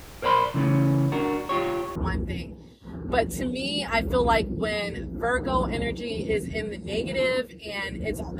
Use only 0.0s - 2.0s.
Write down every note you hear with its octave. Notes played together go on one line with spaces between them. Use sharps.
A#4 C5 D5 F#5 B5 C6
C#3 E3 A3 C#4
D4 F#4 A#4
F4 G4 C#5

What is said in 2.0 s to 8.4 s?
one thing but to me, I feel like when Virgo energy is in the negative and it's and,